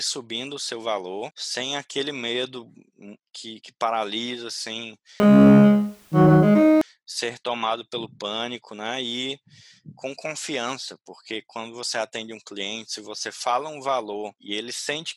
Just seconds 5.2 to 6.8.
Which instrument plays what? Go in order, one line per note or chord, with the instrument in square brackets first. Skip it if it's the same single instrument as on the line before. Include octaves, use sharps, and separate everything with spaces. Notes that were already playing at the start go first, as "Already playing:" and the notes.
Already playing: [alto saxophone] G#3
[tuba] C#3
[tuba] D#3 [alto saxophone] F#3
[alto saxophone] F#3
G#3
D#4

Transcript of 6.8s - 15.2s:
ser tomado pelo pânico, né? E com confiança, porque quando você atende um cliente, se você fala um valor e ele sente